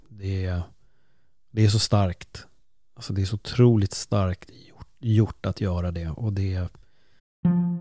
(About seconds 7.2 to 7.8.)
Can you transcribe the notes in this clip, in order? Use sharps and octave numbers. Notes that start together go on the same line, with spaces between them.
F3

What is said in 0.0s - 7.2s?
Det är, det är så starkt. Alltså det är så otroligt starkt gjort, gjort att göra det och det är